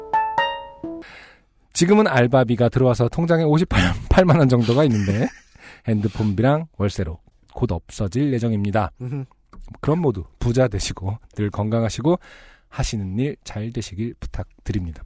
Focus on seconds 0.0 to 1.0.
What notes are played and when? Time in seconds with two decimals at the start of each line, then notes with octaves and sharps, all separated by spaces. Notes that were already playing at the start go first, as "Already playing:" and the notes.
Already playing: A4
0.14 A5
0.38 C#5 A#5
0.84 E4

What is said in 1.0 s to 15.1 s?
지금은 알바비가 들어와서 통장에 58만 원 정도가 있는데 핸드폰비랑 월세로 곧 없어질 예정입니다. 음흠. 그럼 모두 부자 되시고 늘 건강하시고 하시는 일 잘 되시길 부탁드립니다.